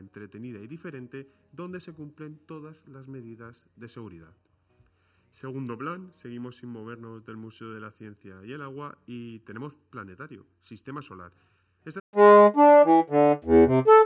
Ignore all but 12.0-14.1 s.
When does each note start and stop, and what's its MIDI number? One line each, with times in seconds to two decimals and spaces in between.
12.16 12.46 56
12.56 12.82 62
12.84 13.00 52
13.10 13.32 50
13.44 13.64 40
13.66 13.79 48
13.87 14.01 69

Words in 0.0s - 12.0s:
entretenida y diferente donde se cumplen todas las medidas de seguridad. Segundo plan, seguimos sin movernos del Museo de la Ciencia y el Agua y tenemos planetario, sistema solar. Esta